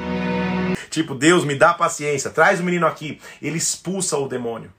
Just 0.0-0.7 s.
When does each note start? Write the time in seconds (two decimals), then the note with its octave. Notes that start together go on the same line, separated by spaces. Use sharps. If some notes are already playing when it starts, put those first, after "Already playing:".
Already playing: E2 B2 F#3 B3 D#4
0.13 B4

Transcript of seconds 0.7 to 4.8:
Tipo, Deus, me dá paciência, traz o menino aqui. Ele expulsa o demônio.